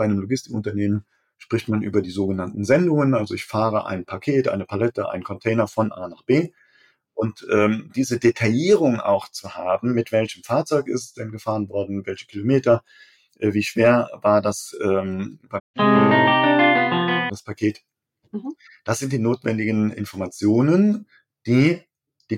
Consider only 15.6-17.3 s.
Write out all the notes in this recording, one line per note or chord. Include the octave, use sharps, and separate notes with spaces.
C3 G#3
A2
D#4
G4
D4
F4
B3
F3
B3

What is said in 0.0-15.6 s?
bei einem Logistikunternehmen spricht man über die sogenannten Sendungen. Also ich fahre ein Paket, eine Palette, einen Container von A nach B. Und ähm, diese Detaillierung auch zu haben, mit welchem Fahrzeug ist es denn gefahren worden, welche Kilometer, äh, wie schwer war das, ähm, war